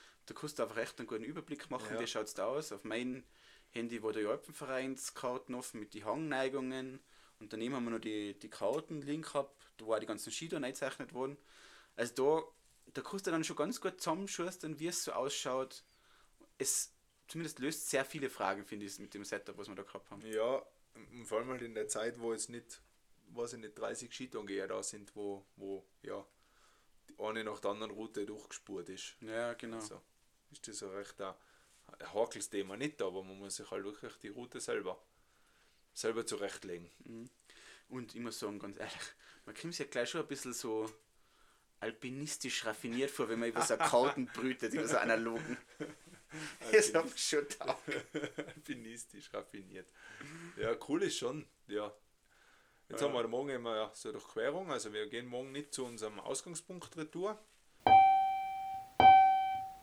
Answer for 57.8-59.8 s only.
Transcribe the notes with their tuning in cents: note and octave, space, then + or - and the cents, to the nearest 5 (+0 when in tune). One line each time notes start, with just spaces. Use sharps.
G5 -25
G5 -35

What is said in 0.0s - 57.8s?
Da kannst du einfach echt einen guten Überblick machen, Ja. wie schaut es da aus. Auf meinem Handy war der Alpenvereinskarten offen mit den Hangneigungen. Und daneben haben wir noch die, die Karten-Link gehabt, da war die ganzen Skier eingezeichnet worden. Also da, da kannst du dann schon ganz gut zusammenschustern, wie es so ausschaut. Es zumindest löst sehr viele Fragen, finde ich, mit dem Setup, was wir da gehabt haben. Ja, vor allem halt in der Zeit, wo jetzt nicht, weiß ich nicht, 30 Skitourengeher da sind, wo, wo ja, die eine nach der anderen Route durchgespurt ist. Ja, genau. Also ist das ein recht ein, ein heikles Thema nicht, aber man muss sich halt wirklich die Route selber, selber zurechtlegen. Und ich muss sagen, ganz ehrlich, man kommt sich ja gleich schon ein bisschen so alpinistisch raffiniert vor, wenn man über so Karten brütet, über so analogen. Das hab ich schon da. Alpinistisch raffiniert. Ja, cool ist schon, ja. Jetzt Ja. haben wir morgen immer so Durchquerung, also wir gehen morgen nicht zu unserem Ausgangspunkt Retour.